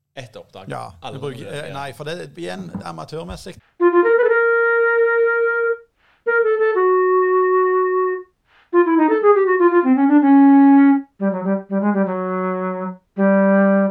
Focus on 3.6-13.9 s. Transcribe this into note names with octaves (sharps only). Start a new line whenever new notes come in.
F4
F4
A#4
B4
A4
A#4
A#4
A4
A4
F#4
F4
E4
D#4
A4
G#4
G4
F#4
F4
F4
C4
C#4
D4
C#4
G3
F#3
G3
G3
G#3
G3
F#3
G3